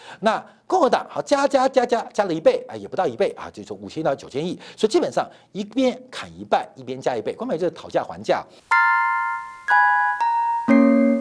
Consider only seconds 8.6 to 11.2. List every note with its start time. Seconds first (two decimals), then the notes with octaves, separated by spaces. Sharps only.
8.71 A#5 C6 F6 A6 C7
9.68 G#5 B5 F#6 G#6
10.21 A#5
10.68 A#3 C#4 C#5 C7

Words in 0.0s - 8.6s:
那共和党好加加加加加了一倍啊，也不到一倍啊，就从五千到九千亿。所以基本上一边砍一半，一边加一倍，关键就是讨价还价